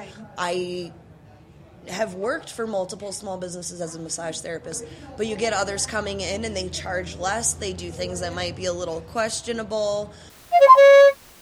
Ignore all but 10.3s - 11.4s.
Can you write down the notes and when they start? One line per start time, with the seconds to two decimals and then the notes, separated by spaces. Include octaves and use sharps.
10.51 F5
10.59 C#5
10.67 C6
10.76 C#5